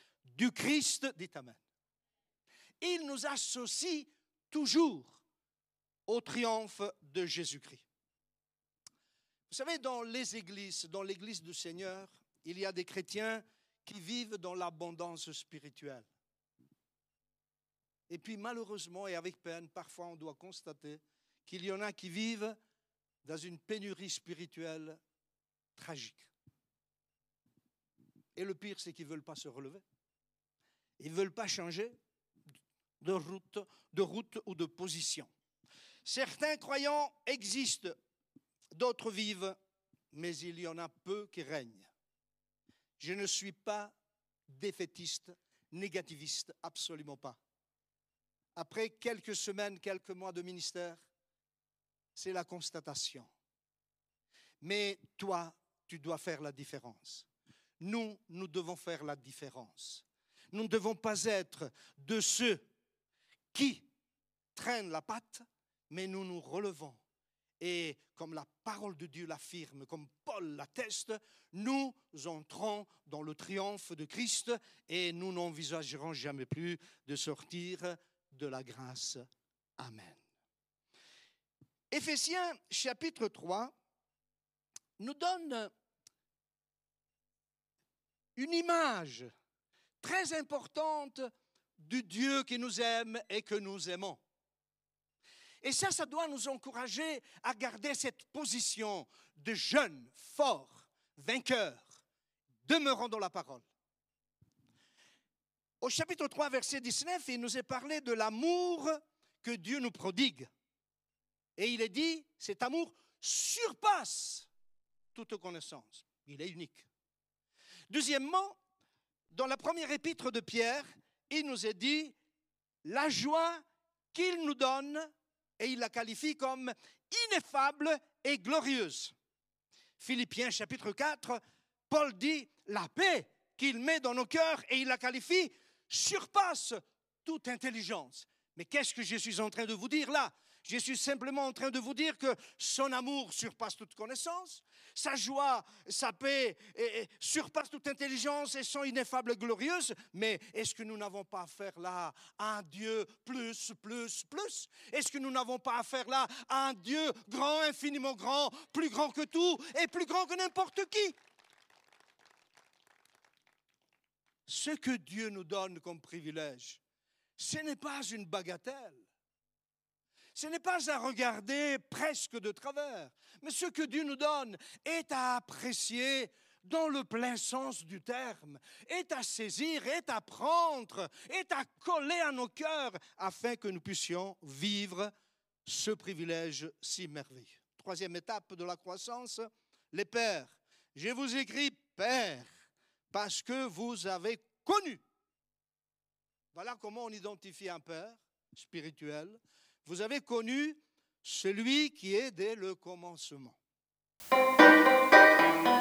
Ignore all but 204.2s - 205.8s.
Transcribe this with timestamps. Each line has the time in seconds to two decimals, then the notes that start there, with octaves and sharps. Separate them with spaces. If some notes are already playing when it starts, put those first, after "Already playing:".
204.32 C4
204.59 D#4 G4 B4 D#5
204.86 C4
205.12 D#4 G4 B4 D#5
205.39 E3
205.65 B3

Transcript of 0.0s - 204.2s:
du Christ, dit Amen. Il nous associe toujours au triomphe de Jésus-Christ. Vous savez, dans les églises, dans l'église du Seigneur, il y a des chrétiens qui vivent dans l'abondance spirituelle. Et puis malheureusement et avec peine, parfois on doit constater qu'il y en a qui vivent dans une pénurie spirituelle tragique. Et le pire, c'est qu'ils ne veulent pas se relever. Ils ne veulent pas changer de route, de route ou de position. Certains croyants existent, d'autres vivent, mais il y en a peu qui règnent. Je ne suis pas défaitiste, négativiste, absolument pas. Après quelques semaines, quelques mois de ministère, c'est la constatation. Mais toi, tu dois faire la différence. Nous, nous devons faire la différence. Nous ne devons pas être de ceux qui traînent la patte, mais nous nous relevons. Et comme la parole de Dieu l'affirme, comme Paul l'atteste, nous entrons dans le triomphe de Christ et nous n'envisagerons jamais plus de sortir de la grâce. Amen. Éphésiens chapitre 3 nous donne une image très importante du Dieu qui nous aime et que nous aimons. Et ça, ça doit nous encourager à garder cette position de jeune, fort, vainqueur, demeurant dans la parole. Au chapitre 3, verset 19, il nous est parlé de l'amour que Dieu nous prodigue. Et il est dit, cet amour surpasse toute connaissance. Il est unique. Deuxièmement, dans la première épître de Pierre, il nous est dit la joie qu'il nous donne, et il la qualifie comme ineffable et glorieuse. Philippiens chapitre 4, Paul dit la paix qu'il met dans nos cœurs, et il la qualifie, surpasse toute intelligence. Mais qu'est-ce que je suis en train de vous dire là? Je suis simplement en train de vous dire que son amour surpasse toute connaissance, sa joie, sa paix surpasse toute intelligence et sont ineffables et glorieuses. Mais est-ce que nous n'avons pas affaire là à un Dieu plus, plus, plus? Est-ce que nous n'avons pas affaire là à un Dieu grand, infiniment grand, plus grand que tout et plus grand que n'importe qui? Ce que Dieu nous donne comme privilège, ce n'est pas une bagatelle. Ce n'est pas à regarder presque de travers, mais ce que Dieu nous donne est à apprécier dans le plein sens du terme, est à saisir, est à prendre, est à coller à nos cœurs afin que nous puissions vivre ce privilège si merveilleux. Troisième étape de la croissance, les pères. Je vous écris père parce que vous avez connu. Voilà comment on identifie un père spirituel vous avez connu celui qui est dès le commencement.